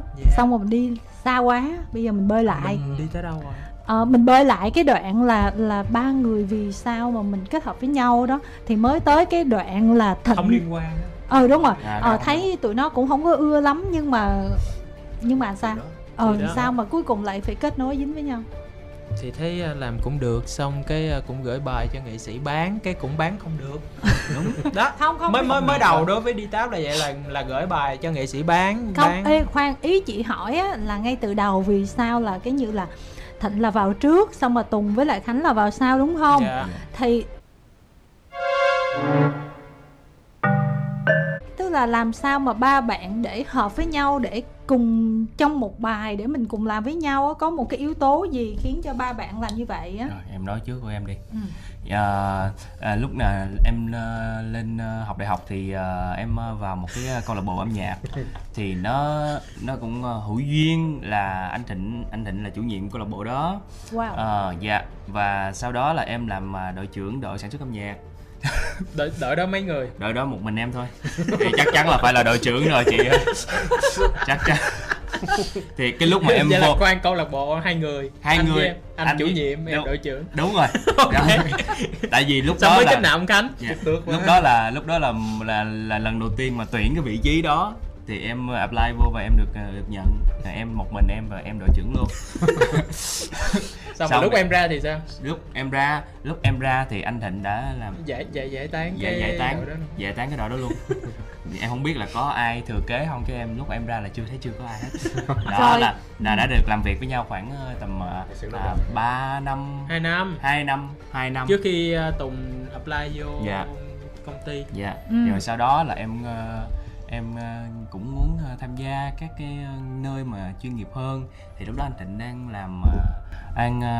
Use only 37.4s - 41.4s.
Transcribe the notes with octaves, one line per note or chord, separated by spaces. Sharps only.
C5 C#5 F5
B2 D3 C#4
B2 D3 G3
D#3 C#5 D#5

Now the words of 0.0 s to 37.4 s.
Dạ. xong rồi mình đi xa quá bây giờ mình bơi lại mình đi tới đâu rồi Ờ, mình bơi lại cái đoạn là là ba người vì sao mà mình kết hợp với nhau đó thì mới tới cái đoạn là thịnh không liên quan. Ờ đúng rồi. À, ờ rồi. thấy tụi nó cũng không có ưa lắm nhưng mà nhưng mà sao? Ờ Thì sao mà cuối cùng lại phải kết nối dính với nhau? Thì thấy à, làm cũng được xong cái à, cũng gửi bài cho nghệ sĩ bán cái cũng bán không được. Đúng. Đó không không mới mới mới đầu đối với đi táp là vậy là là gửi bài cho nghệ sĩ bán không bán. ê khoan ý chị hỏi á, là ngay từ đầu vì sao là cái như là thịnh là vào trước xong mà tùng với lại khánh là vào sau đúng không? Dạ. thì